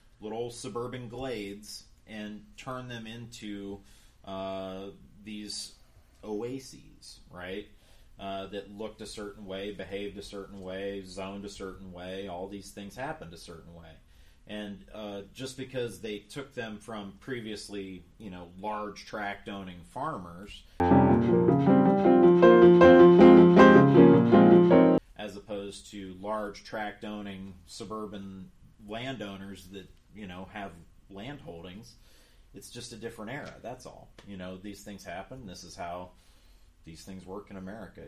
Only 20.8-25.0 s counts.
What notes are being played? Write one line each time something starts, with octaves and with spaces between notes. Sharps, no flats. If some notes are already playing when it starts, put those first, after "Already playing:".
Already playing: F2
C3 G3 C#4 G4
A#2
F3 A#3
C#3
G3 C4
G3
C4 F4
F3
A#3 F4 C5
F3
C4 F4 C5
F3
G#3 C4 F4
F3
G#3 C4 G4 C5
C#3
F3 A#3 C#4
A#2
F3 G#3 C4 F4
F3
C4 D#4 A#4 C#5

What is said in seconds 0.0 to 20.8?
little suburban glades and turn them into uh, these oases, right? Uh, that looked a certain way, behaved a certain way, zoned a certain way. All these things happened a certain way, and uh, just because they took them from previously, you know, large tract owning farmers,